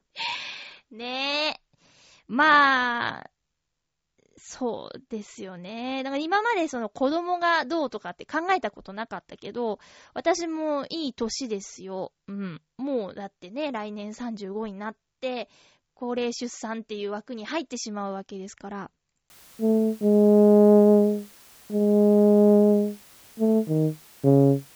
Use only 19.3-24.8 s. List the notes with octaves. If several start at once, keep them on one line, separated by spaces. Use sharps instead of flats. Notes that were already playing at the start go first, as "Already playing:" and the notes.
A3
G#3
G#3
A3
D#3
C#3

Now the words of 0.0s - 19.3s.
ねえ。まあ、そうですよね。だから今までその子供がどうとかって考えたことなかったけど、私もいい歳ですよ。うん。もうだってね、来年35になって、高齢出産っていう枠に入ってしまうわけですから、